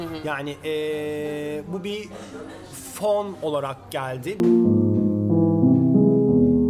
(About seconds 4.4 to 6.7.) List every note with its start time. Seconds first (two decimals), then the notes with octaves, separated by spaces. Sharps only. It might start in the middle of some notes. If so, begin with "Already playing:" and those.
Already playing: F3 A#3
4.65 G#2
4.97 G#2
5.30 E3
5.62 C3
5.94 G#3
6.28 E2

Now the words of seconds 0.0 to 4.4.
Yani ee, bu bir fon olarak geldi.